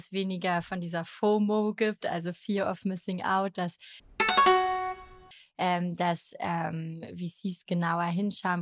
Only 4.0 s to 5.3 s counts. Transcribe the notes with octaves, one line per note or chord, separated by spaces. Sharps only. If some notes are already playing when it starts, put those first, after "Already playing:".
A4
F#5
C#5
F#4